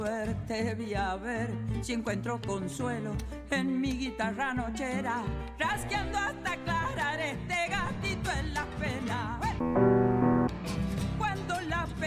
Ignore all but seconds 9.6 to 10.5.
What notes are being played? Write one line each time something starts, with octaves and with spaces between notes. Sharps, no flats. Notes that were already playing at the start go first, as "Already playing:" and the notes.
Already playing: E2
B2 G3
E2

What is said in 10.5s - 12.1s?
la